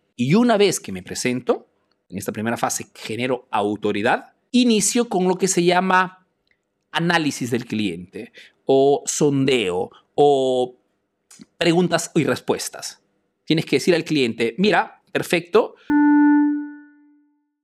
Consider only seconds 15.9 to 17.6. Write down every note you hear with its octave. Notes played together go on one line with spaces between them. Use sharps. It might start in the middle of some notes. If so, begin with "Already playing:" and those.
Already playing: D4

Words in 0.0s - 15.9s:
Y una vez que me presento, en esta primera fase genero autoridad, inicio con lo que se llama análisis del cliente o sondeo o preguntas y respuestas tienes que decir al cliente, mira, perfecto,